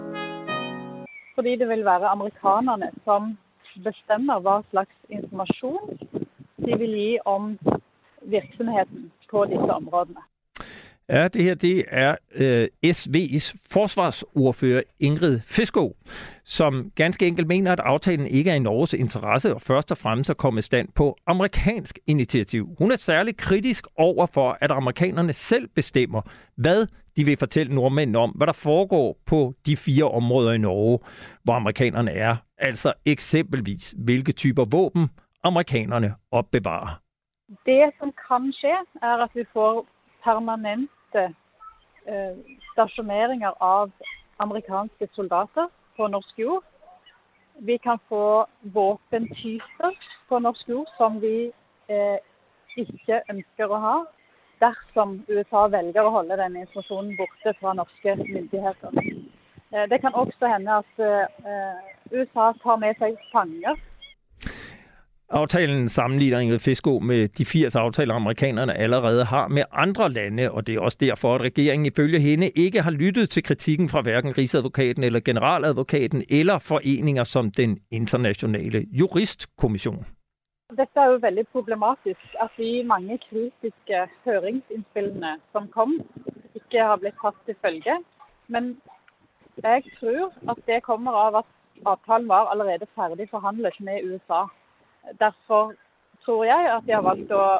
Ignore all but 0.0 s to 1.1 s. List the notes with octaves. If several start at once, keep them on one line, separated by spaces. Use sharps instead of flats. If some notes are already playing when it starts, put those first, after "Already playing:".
Already playing: E3 G#3 C#4
G#4
C#3 F#3 B3 F#4 D#5